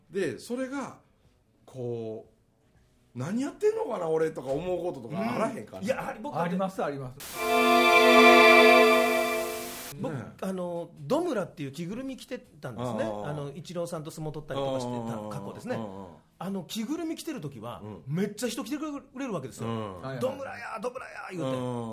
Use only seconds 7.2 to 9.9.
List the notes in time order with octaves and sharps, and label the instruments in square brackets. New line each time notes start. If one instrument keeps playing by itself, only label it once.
[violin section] B3 F4 A4 E5 D6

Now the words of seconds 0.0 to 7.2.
でそれがこう何やってんのかな俺とか思うこととかあらへんかな、いやあれ僕ありますあります。